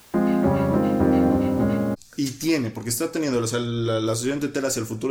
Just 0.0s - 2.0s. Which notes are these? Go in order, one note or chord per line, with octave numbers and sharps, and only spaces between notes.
F3 G#3 C4
F2 C#3 G3 C#4
D#3 G#3 C4 F4
F2 D#3 G3 C4 F4
G2 D#3 G3 C4
A#2 G#3 C#4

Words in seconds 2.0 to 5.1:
y tiene, porque está teniendo, o sea, la, la asociación de Tetela hacia el futuro